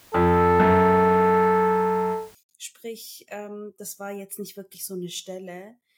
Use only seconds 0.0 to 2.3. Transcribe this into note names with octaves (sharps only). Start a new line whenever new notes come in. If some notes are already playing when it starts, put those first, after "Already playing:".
F2 A4
F#2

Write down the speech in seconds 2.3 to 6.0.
Sprich, ähm, das war jetzt nicht wirklich so eine Stelle,